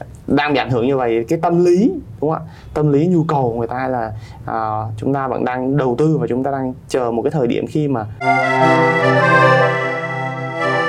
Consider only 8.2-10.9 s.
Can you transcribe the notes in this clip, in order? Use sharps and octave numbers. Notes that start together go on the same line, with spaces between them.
C3 F5
C3 E5
E3 E5
E3 E5
C3 D5
D5
C3 C5
E3 D5
E3 E5
C3
C3
E3
E3
C3 D5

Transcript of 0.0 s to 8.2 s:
đang bị ảnh hưởng như vậy cái tâm lý đúng không ạ tâm lý nhu cầu người ta là uh, chúng ta vẫn đang đầu tư và chúng ta đang chờ một cái thời điểm khi mà